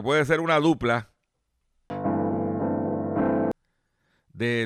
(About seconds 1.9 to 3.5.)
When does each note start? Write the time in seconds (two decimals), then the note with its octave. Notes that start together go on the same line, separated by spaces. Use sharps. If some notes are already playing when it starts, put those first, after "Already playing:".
Already playing: G1
2.04 G2 E3 A3 C4
2.31 G1
2.60 G2 E3 A3 C4
2.87 G1
3.15 G2 E3 A3 C4